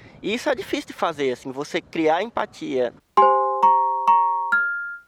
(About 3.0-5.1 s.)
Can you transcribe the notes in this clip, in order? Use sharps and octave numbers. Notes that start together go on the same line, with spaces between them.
G4 C5 G#5 C6
A#5 C#6
A#5 C#6
F6 G#6